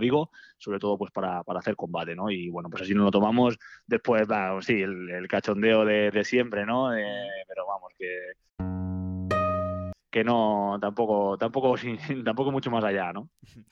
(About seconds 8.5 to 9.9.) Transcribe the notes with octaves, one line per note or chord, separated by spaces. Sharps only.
F#2
D#5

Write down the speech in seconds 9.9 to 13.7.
que no, tampoco, tampoco, tampoco mucho más allá, ¿no?